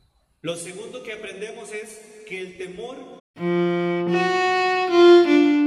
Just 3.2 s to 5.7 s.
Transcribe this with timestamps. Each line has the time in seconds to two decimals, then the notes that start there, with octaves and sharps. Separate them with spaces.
3.38 F3
4.10 F#4
4.91 F4
5.28 D4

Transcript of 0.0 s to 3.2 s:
Lo segundo que aprendemos es que el temor